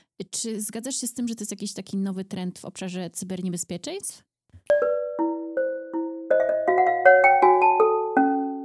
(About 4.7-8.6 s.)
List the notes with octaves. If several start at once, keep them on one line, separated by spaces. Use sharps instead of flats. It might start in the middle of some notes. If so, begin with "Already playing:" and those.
Already playing: D5
B4
E4
C5
E4
C5 D#5
E5
D#5
F#4 F5
F#5
F5
C#5 F#5
G5
F#4 G#5
A5
A4
C#4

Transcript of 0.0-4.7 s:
Czy zgadzasz się z tym, że to jest jakiś taki nowy trend w obszarze cyberniebezpieczeństw?